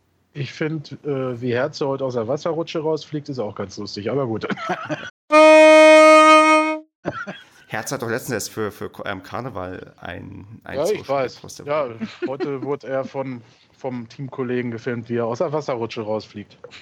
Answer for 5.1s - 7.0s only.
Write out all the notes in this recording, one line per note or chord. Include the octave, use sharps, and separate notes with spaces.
D#4 D#5